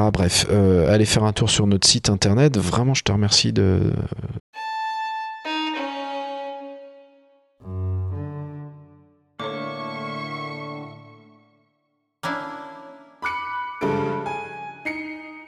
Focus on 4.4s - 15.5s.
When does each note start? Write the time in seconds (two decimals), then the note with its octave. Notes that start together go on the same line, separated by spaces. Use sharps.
4.54 A5
5.44 D#4
5.75 C#4
7.61 F#2
8.13 D3
9.40 A2 D3 A#3 C#5 E5 C#6 D6
12.23 A#3 C#4 D4 E4
13.22 B5 D6 F#6 C#7
13.81 G2 C#3 F3 G#3 A4 D7
14.26 G#5
14.85 D#4 C7 C#7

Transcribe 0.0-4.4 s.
Bref, euh, allez faire un tour sur notre site internet. Vraiment, je te remercie de